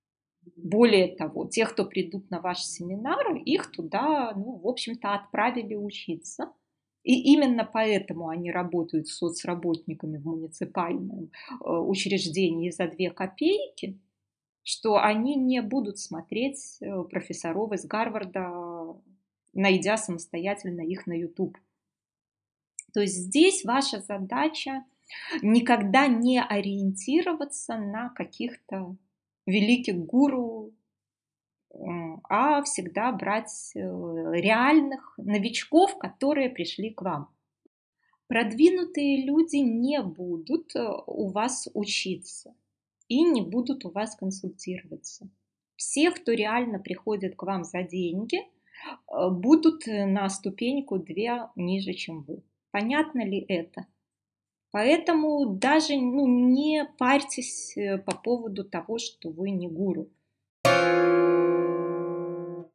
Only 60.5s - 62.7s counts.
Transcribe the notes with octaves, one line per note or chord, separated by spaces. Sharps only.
E3 F3 C#4 F4